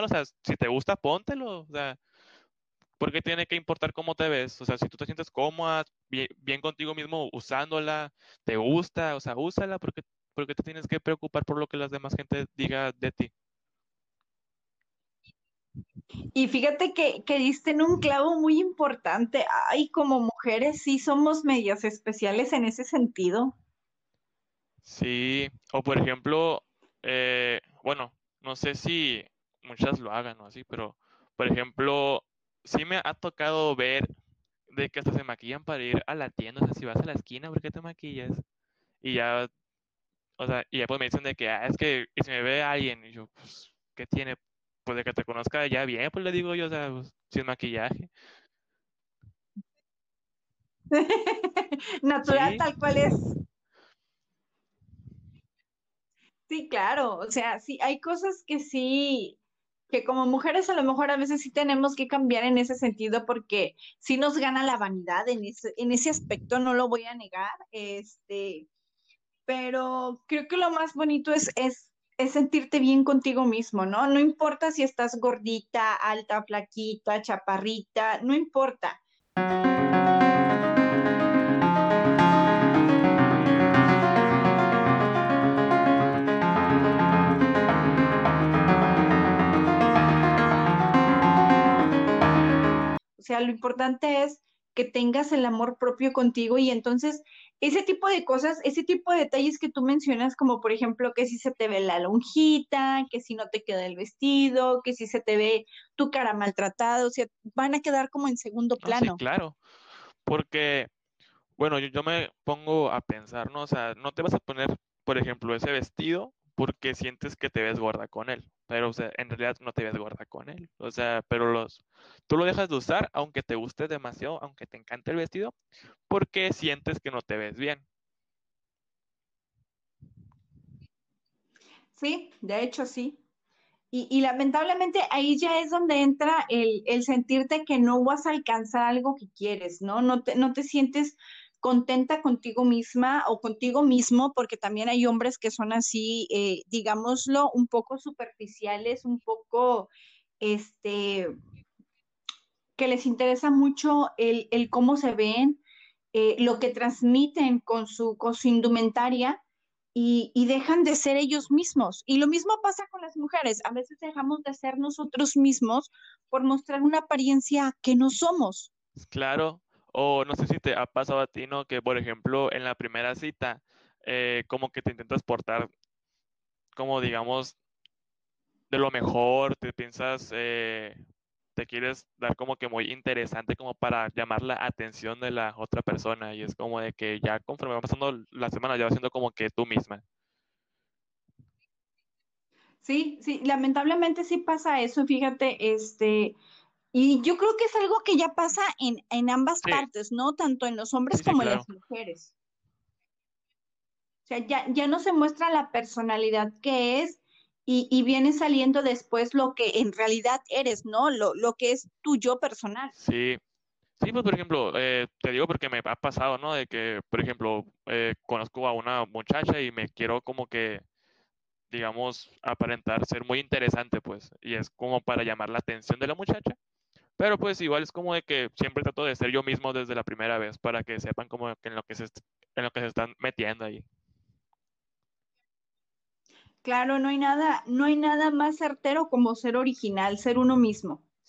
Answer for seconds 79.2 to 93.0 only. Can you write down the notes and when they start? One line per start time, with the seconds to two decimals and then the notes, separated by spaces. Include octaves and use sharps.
79.37 F#3
79.50 F#4
79.64 C4
79.78 C#3
79.93 F#3
80.06 F#4
80.21 C4
80.35 C#3
80.49 G#3
80.63 D#4
80.77 C4
80.92 C#3
81.05 G#3
81.20 D#4
81.34 C4
81.48 C#3
81.62 F3
81.76 D#4
81.90 G#3
82.05 C#3
82.19 F3
82.32 D#4
82.47 G#3
82.61 C#3
82.74 D#3
82.89 C#4
83.04 F#3
83.18 C3
83.31 D#3
83.46 C#4
83.60 F#3
83.74 C3
83.88 F#3
84.02 F4
84.16 A#3
84.31 C3
84.45 F#3
84.58 F4
84.72 A#3
84.86 C3
85.00 G#3
85.15 F4
85.30 C#4
85.43 C#3
85.57 G#3
85.71 F4
85.86 C#4
86.00 C#3
86.14 C#3
86.27 G#3
86.41 F3
86.56 F2
86.70 C#3
86.84 G#3
86.99 F3
87.12 F2
87.26 C#3
87.41 C4
87.55 G#3
87.69 D#2
87.84 C#3
87.97 C4
88.11 G#3
88.25 D#2
88.40 D#3
88.54 F2
88.68 F#3
88.82 F2
88.97 D#3
89.10 F2
89.25 F#3
89.39 F2
89.53 D#3
89.67 F4
89.81 A#3
89.96 D#2
90.09 D#3
90.23 F4
90.38 A#3
90.51 D#2
90.66 F3
90.80 F#4
90.94 C4
91.08 F#2
91.22 F3
91.37 F#4
91.50 C4
91.65 F#2
91.79 D#3
91.92 C#4
92.07 G#3
92.22 D#2
92.36 D#3
92.49 C#4
92.63 G#3